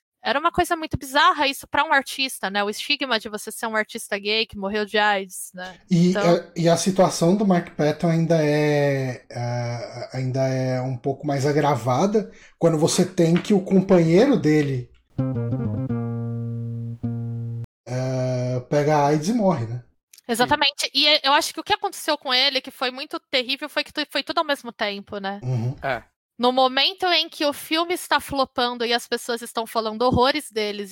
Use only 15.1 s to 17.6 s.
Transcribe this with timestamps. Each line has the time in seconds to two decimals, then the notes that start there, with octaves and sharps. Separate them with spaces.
15.18 C3 C4
15.35 A#2 A#3
15.51 C3 C4
15.59 A#3
15.64 G#2 G#3
15.73 A#3
15.77 C3 C4
15.89 A#2 A#3
17.03 A#2 A#3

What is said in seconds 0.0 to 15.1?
Era uma coisa muito bizarra isso para um artista, né? O estigma de você ser um artista gay que morreu de AIDS, né? E, Então- é, e a situação do Mark Patton ainda é, é, ainda é um pouco mais agravada quando você tem que o companheiro dele